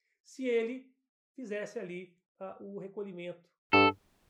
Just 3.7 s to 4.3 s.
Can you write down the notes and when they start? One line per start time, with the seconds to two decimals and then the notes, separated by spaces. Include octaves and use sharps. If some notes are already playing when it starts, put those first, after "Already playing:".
3.73 G2 A4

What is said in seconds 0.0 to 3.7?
se ele fizesse ali uh, o recolhimento